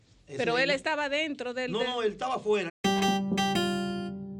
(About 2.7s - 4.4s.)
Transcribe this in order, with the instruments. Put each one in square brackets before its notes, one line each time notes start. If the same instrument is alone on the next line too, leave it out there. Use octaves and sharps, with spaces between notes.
[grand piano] G3 [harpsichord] G4
[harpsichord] G4
[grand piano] G3
G3
[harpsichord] G4
[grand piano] G3 [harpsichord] F4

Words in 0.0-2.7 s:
Pero él estaba dentro del... no, no, él estaba afuera.